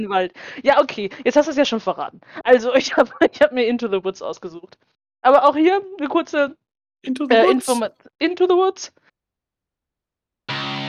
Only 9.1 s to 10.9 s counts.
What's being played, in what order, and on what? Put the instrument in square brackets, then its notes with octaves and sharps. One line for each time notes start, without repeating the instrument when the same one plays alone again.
[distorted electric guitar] C#2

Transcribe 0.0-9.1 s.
den Wald. Ja, okay. Jetzt hast du es ja schon verraten. Also, ich habe ich hab mir Into the Woods ausgesucht. Aber auch hier eine kurze Into the äh, Woods. Informa Into the Woods.